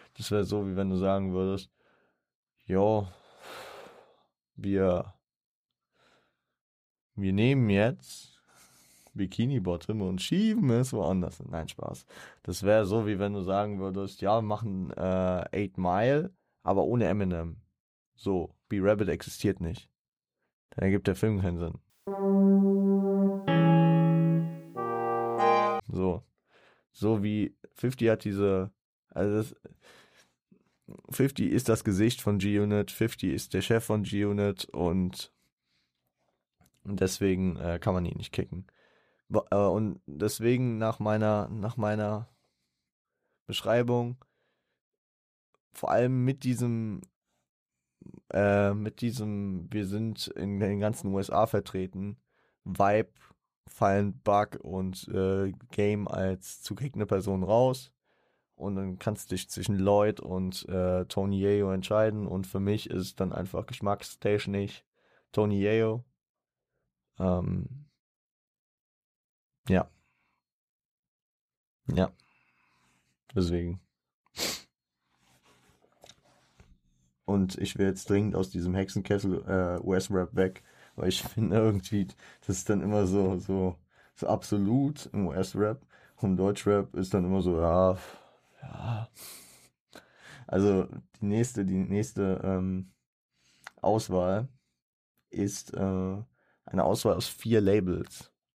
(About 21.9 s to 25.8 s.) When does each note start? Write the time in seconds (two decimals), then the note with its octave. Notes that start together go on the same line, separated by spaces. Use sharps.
22.07 G3
23.48 E3 C#4 G#4
24.77 A#2 G4
25.38 G#3 A#4 G5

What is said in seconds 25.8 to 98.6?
So. So wie 50 hat diese, also das, 50 ist das Gesicht von G-Unit, 50 ist der Chef von G-Unit und deswegen äh, kann man ihn nicht kicken. Äh, und deswegen nach meiner, nach meiner Beschreibung, vor allem mit diesem äh, mit diesem, wir sind in den ganzen USA vertreten, Vibe fallen Bug und äh, Game als zugegnete Person raus. Und dann kannst du dich zwischen Lloyd und äh, Tony Yeo entscheiden. Und für mich ist es dann einfach geschmackstechnisch Tony Yeo. Ähm, ja. Ja. Deswegen. und ich will jetzt dringend aus diesem Hexenkessel äh, US-Rap weg, weil ich finde irgendwie, das ist dann immer so, so, so absolut im US-Rap und Deutsch-Rap ist dann immer so, ja, ja. Also die nächste, die nächste ähm, Auswahl ist äh, eine Auswahl aus vier Labels